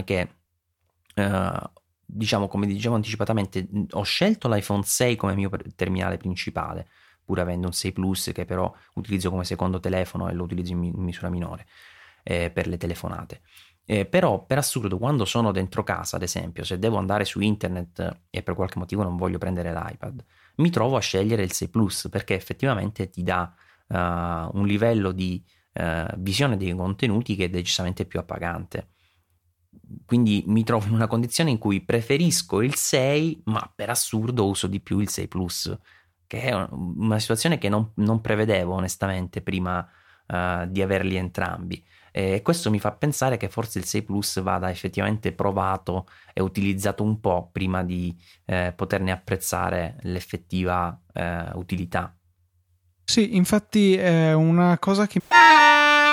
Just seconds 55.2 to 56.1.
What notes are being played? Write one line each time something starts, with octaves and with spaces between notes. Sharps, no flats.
F4 A#5
E4
D#4
D4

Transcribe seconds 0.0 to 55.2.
che. Uh, diciamo come dicevo anticipatamente, ho scelto l'iPhone 6 come mio terminale principale, pur avendo un 6 Plus che però utilizzo come secondo telefono e lo utilizzo in, misura minore eh, per le telefonate. Eh, però per assurdo quando sono dentro casa ad esempio se devo andare su internet e per qualche motivo non voglio prendere l'iPad mi trovo a scegliere il 6 Plus perché effettivamente ti dà uh, un livello di uh, visione dei contenuti che è decisamente più appagante quindi mi trovo in una condizione in cui preferisco il 6, ma per assurdo uso di più il 6 Plus, che è una situazione che non, non prevedevo onestamente prima uh, di averli entrambi. E questo mi fa pensare che forse il 6 Plus vada effettivamente provato e utilizzato un po' prima di eh, poterne apprezzare l'effettiva eh, utilità. Sì, infatti è una cosa che